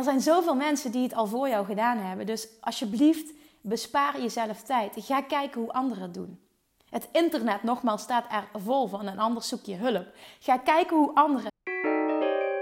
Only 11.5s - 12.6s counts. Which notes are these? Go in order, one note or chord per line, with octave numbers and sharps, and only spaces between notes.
F#4 B6 D7
D#4 A4 D5 D#5 G5
D5 D#5
G4 C5 C#5 G5
D7